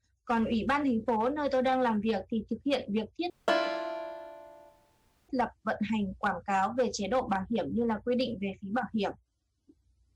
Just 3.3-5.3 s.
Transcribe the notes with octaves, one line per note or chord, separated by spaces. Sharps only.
D4 E4 F4 E5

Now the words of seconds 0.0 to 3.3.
còn Ủy ban thành phố nơi tôi đang làm việc thì thực hiện việc thiết